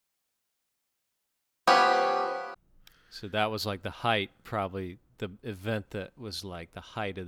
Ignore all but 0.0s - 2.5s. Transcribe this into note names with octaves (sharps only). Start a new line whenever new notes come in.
F3 B3 C#4 G4